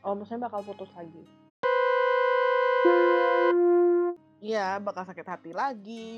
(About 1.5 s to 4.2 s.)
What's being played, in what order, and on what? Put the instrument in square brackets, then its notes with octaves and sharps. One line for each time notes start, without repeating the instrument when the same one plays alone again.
[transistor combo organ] B4 C5
[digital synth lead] F4